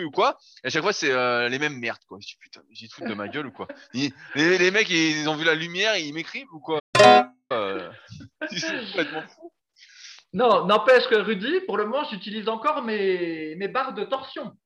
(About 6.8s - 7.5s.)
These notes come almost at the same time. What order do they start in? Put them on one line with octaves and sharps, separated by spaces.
F4 G#3 B3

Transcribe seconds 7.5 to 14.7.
euh? Complètement. Non, n'empêche que Rudy, pour le moment, j'utilise encore mes, mes barres de torsion.